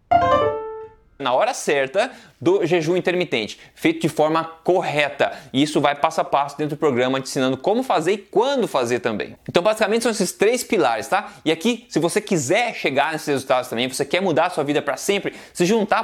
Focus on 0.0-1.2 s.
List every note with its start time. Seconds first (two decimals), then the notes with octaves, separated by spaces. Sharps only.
0.11 F5
0.21 C5
0.31 D5
0.41 A4